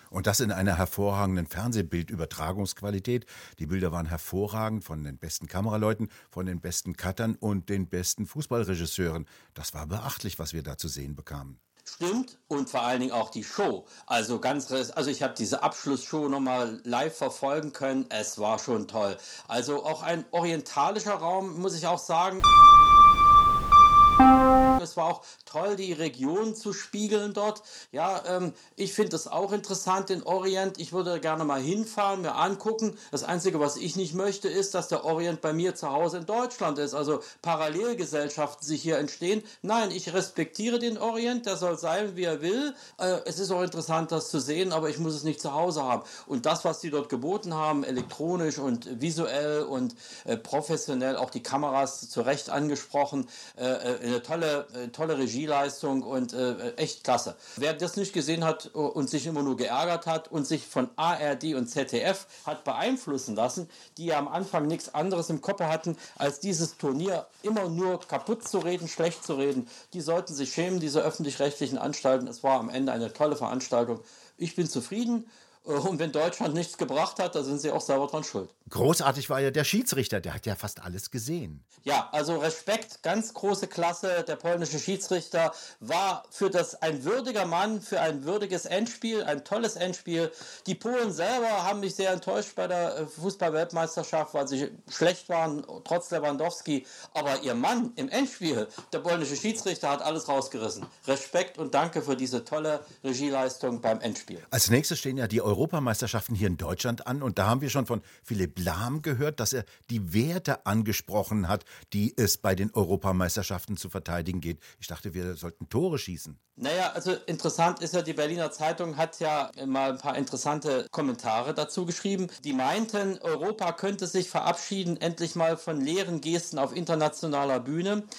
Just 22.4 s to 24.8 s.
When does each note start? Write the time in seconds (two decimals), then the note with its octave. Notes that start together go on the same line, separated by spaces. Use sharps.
22.44 D6
23.72 D6
24.19 C4